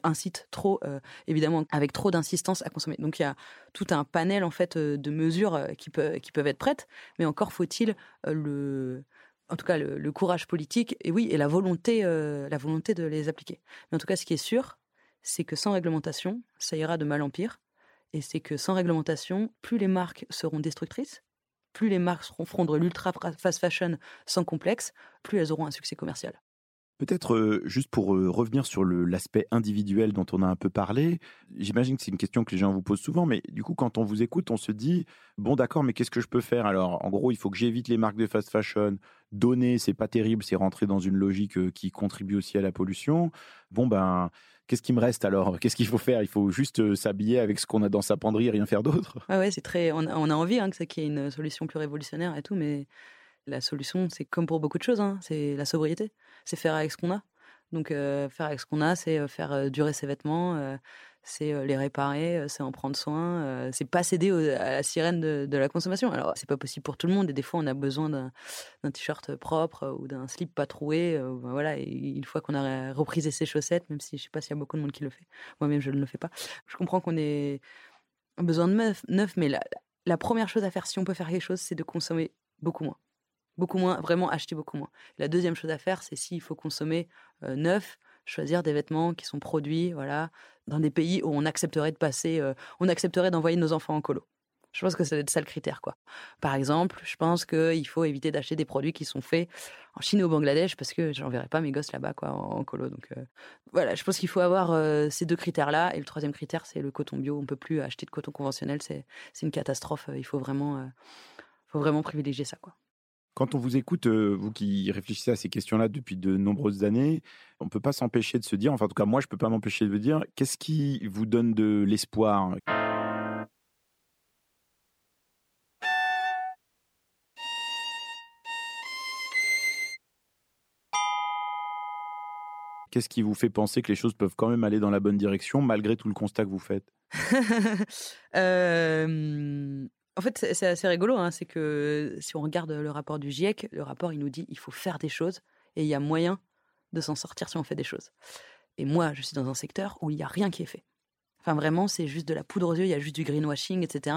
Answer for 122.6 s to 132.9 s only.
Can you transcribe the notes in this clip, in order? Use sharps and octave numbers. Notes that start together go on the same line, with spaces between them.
A2 A3 C4 D#4 F4
F#5 A5
A#5
A#5
C6
C7
G#5 B5 D#6 C7 G7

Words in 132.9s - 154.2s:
Qu'est-ce qui vous fait penser que les choses peuvent quand même aller dans la bonne direction malgré tout le constat que vous faites? Euh, En fait, c'est assez rigolo, hein, c'est que si on regarde le rapport du GIEC, le rapport il nous dit il faut faire des choses et il y a moyen de s'en sortir si on fait des choses. Et moi, je suis dans un secteur où il n'y a rien qui est fait. Enfin, vraiment, c'est juste de la poudre aux yeux, il y a juste du greenwashing, etc.